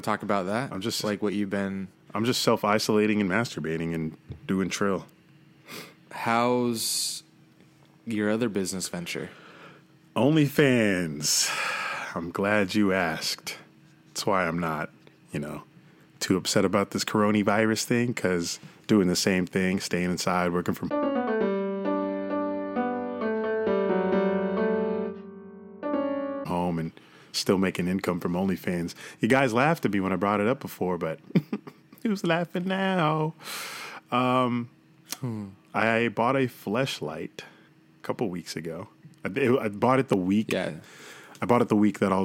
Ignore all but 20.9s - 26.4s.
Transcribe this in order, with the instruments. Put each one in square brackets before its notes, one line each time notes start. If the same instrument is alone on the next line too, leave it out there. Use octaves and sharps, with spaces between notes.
[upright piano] D4
C#4
B3
A3
G3
D4
D4
B3
A3
A3
G3
F#3
G3
A3
D4
C#4